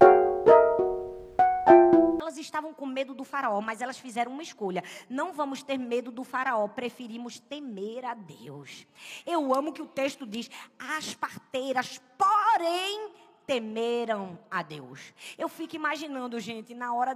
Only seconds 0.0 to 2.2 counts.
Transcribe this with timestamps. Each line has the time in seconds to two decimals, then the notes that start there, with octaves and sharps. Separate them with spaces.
0.01 F#4 G#4 A#4 C#5 F5 G5
0.46 A4 A#4 D#5 E5
0.79 F#4
1.39 F#5
1.67 F4 E5 G5 A5
1.93 E4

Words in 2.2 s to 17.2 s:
elas estavam com medo do faraó, mas elas fizeram uma escolha. Não vamos ter medo do faraó, preferimos temer a Deus. Eu amo que o texto diz: as parteiras, porém, temeram a Deus. Eu fico imaginando, gente, na hora